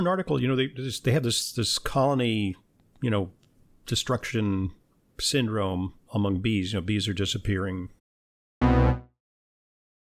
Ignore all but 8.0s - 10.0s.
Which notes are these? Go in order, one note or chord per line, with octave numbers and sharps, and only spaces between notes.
C2 B2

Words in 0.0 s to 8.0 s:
an article. You know, they they have this this colony, you know, destruction syndrome among bees. You know, bees are disappearing